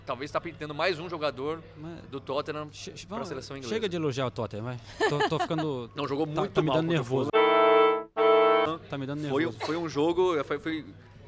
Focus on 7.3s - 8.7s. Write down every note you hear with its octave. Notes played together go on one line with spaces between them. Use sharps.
D#3 A3 E4 A4
D#3 A3 E4 A4